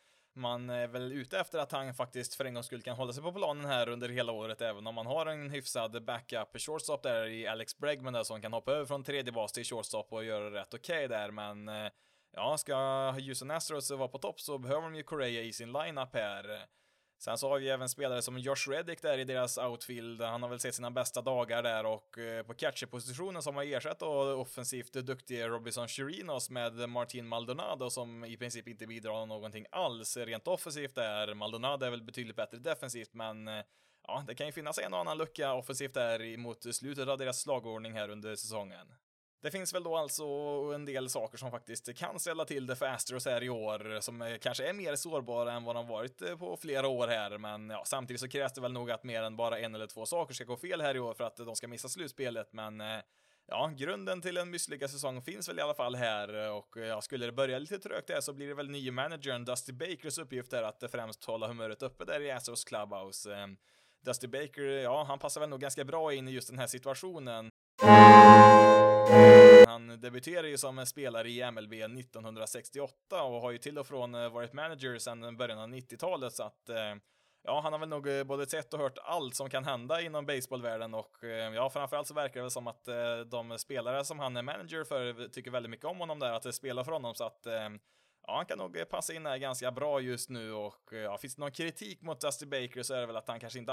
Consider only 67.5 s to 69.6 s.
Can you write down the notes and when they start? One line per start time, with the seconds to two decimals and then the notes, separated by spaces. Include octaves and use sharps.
67.85 A2 G#3 C5
69.11 A2 G#3 B4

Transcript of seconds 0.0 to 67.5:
man är väl ute efter att han faktiskt för en gångs skull kan hålla sig på planen här under hela året, även om man har en hyfsad backup shortstop där i Alex Bregman där som kan hoppa över från tredje bas till shortstop och göra rätt okej okay där, men ja, ska Houston Astros vara på topp så behöver de ju Correa i sin lineup här. Sen så har vi även spelare som Josh Reddick där i deras outfield. Han har väl sett sina bästa dagar där och eh, på catcherpositionen som har ersatt och offensivt duktige Robinson Chirinos med Martin Maldonado som i princip inte bidrar någonting alls rent offensivt där. Maldonado är väl betydligt bättre defensivt men eh, ja, det kan ju finnas en och annan lucka offensivt där mot slutet av deras slagordning här under säsongen. Det finns väl då alltså en del saker som faktiskt kan ställa till det för Astros här i år, som kanske är mer sårbara än vad de varit eh, på flera år här, men ja, samtidigt så krävs det väl nog att mer än bara en eller två saker ska gå fel här i år för att de ska missa slutspelet, men eh, ja, grunden till en misslyckad säsong finns väl i alla fall här. Och eh, ja, skulle det börja lite trögt där så blir det väl nye managern Dusty Bakers uppgift där att främst hålla humöret uppe där i Astros clubhouse. Ehm, Dusty Baker, ja, han passar väl nog ganska bra in i just den här situationen.